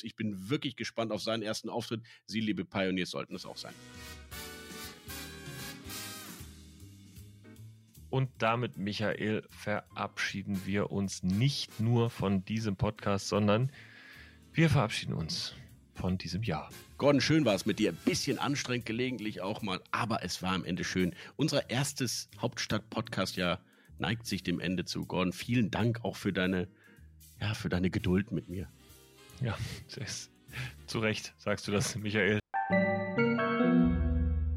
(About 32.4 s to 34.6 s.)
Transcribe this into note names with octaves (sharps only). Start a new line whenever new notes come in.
G5 A5
G#2 F#3 D5 B6
C#3 A#3 A#4 F6 C#7
E5 C#6 E6 G6 G#6
F3 B3
A#1 D#2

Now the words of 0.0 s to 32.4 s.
Ich bin wirklich gespannt auf seinen ersten Auftritt. Sie, liebe Pioneers, sollten es auch sein. Und damit, Michael, verabschieden wir uns nicht nur von diesem Podcast, sondern wir verabschieden uns von diesem Jahr. Gordon, schön war es mit dir. Ein bisschen anstrengend gelegentlich auch mal, aber es war am Ende schön. Unser erstes Hauptstadt-Podcast-Jahr neigt sich dem Ende zu. Gordon, vielen Dank auch für deine, ja, für deine Geduld mit mir. Ja, ist, zu Recht sagst du das, Michael.